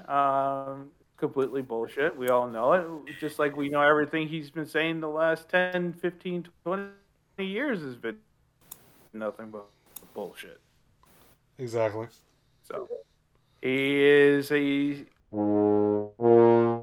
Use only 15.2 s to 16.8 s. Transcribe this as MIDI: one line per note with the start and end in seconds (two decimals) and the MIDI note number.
15.33 16.00 44
16.20 16.73 46